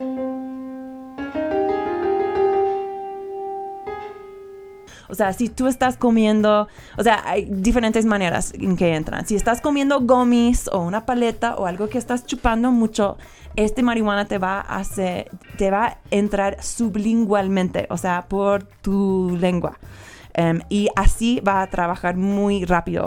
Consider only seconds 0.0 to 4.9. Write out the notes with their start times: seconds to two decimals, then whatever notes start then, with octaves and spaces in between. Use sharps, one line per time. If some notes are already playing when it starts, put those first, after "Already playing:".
Already playing: C4
0.17 C4
1.18 C#4
1.35 D#4
1.51 G4
1.69 G#4
1.86 F4
2.03 G4
2.20 G#4
2.35 G4
2.53 G4
3.87 G#4